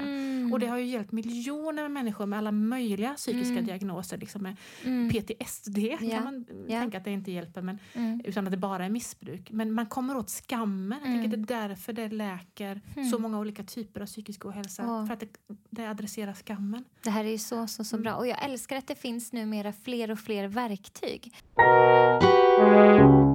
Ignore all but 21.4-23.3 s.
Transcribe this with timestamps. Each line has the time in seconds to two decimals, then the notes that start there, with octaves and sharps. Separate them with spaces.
21.59 B2 A#4 A#5 A#6
22.21 F#4 G4 B4
22.60 G#3
22.98 C#2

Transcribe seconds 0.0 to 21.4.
Mm. Och det har ju hjälpt miljoner människor med alla möjliga psykiska mm. diagnoser. Liksom med mm. PTSD yeah. kan man yeah. tänka att det inte hjälper, men, utan att det bara är missbruk. Men man kommer åt skammen. Jag tänker det är därför det läker så många olika typer av psykisk ohälsa. Oh. För att det, det adresserar skammen. Det här är ju så, så, så bra. Och jag älskar att det finns numera fler och fler verktyg.